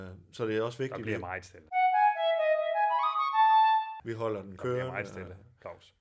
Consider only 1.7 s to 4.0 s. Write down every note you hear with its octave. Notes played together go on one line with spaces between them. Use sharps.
F#5
G#5
E5
D#5
E5
G#5
B5
C#6
D#6
C#6
A5